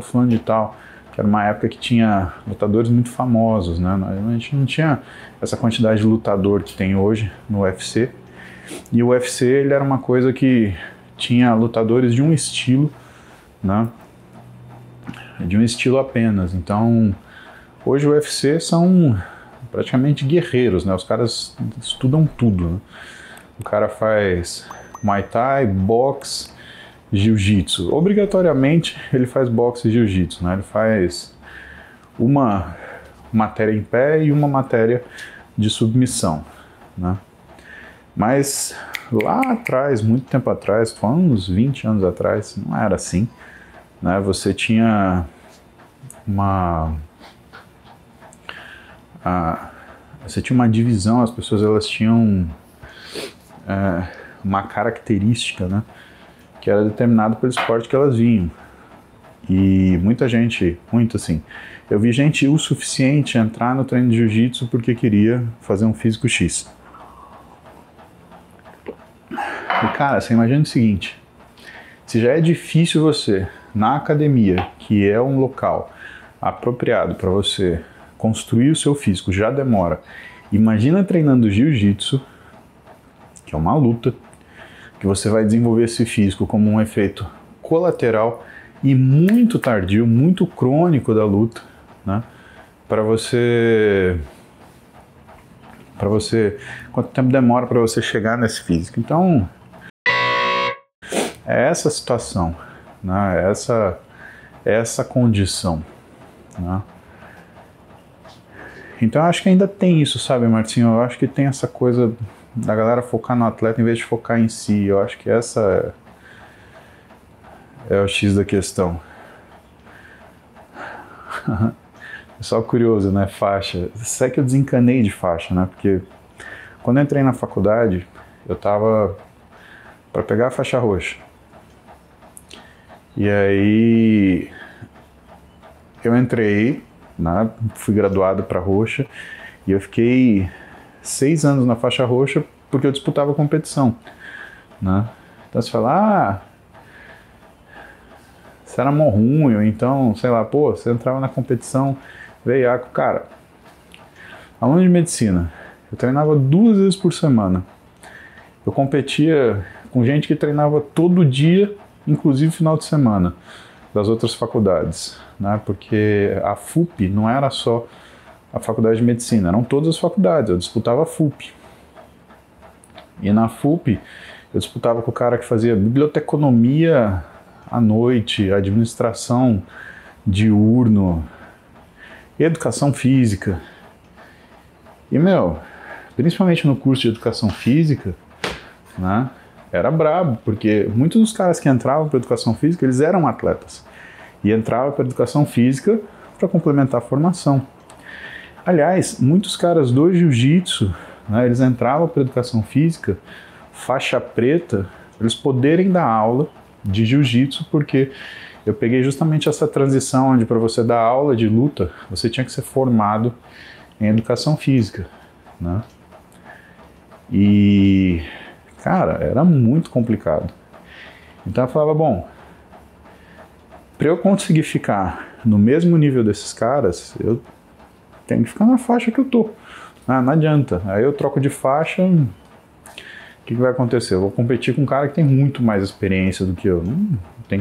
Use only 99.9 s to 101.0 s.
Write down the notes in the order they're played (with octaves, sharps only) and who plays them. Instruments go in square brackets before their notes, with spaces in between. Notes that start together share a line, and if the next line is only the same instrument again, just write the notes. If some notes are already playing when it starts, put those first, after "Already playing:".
[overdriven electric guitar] B4 C#5